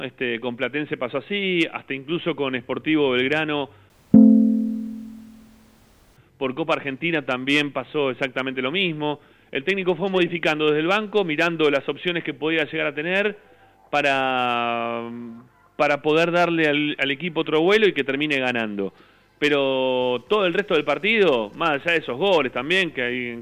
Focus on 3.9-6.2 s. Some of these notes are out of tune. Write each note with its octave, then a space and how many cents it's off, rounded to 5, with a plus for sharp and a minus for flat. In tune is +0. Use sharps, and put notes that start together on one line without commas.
A3 +0 C4 +0